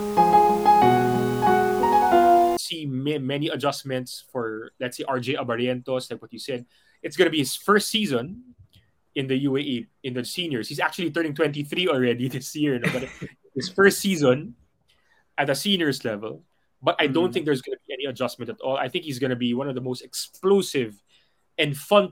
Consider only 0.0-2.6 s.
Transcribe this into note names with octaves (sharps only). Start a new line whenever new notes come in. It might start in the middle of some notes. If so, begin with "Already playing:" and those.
Already playing: G#3
F3 G#4 G#5
G#4 G#5
G#3
G#4 G#5
B2 F#4 F#5
G#3
G#5
G#3 F#4 F#5
B3 A#5
G#5
F#5
B3 F4 F5